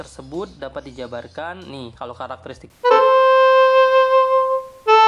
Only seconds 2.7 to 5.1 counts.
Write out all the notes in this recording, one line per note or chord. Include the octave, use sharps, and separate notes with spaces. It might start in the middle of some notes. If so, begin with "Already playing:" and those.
B4
A4 C5
A4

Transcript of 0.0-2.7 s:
tersebut dapat dijabarkan nih kalau karakteristik